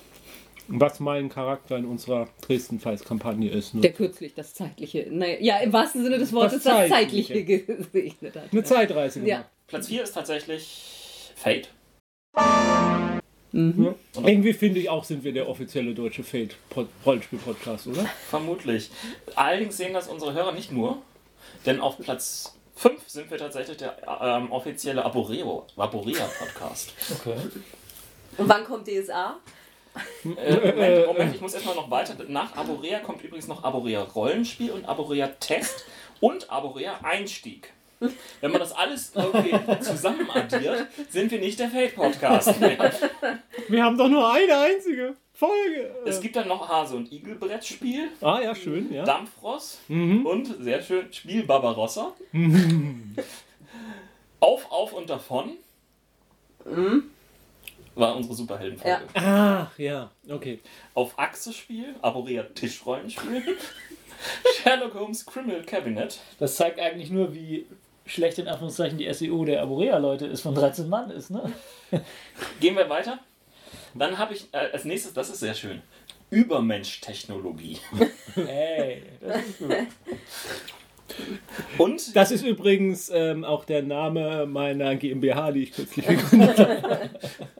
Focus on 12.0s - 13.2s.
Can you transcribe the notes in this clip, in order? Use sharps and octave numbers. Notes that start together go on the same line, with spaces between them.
E2 F3 A3 D4 D#5 A5 A#5 D6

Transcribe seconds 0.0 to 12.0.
Was mein Charakter in unserer Dresden-Files-Kampagne ist. Ne? der kürzlich das zeitliche, naja, ja, im wahrsten Sinne des Wortes Das das, Zeitliche. zeitliche gesegnet hat. Eine Zeitreise Ja. gemacht. Platz 4 ist tatsächlich Fate.